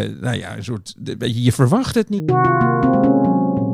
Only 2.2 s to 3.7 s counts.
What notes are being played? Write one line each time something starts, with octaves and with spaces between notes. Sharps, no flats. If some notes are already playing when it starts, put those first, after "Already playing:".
Already playing: D#3
C3 F#4
F4
C3 A#3
C4
G#3
C#4
F#3
A#2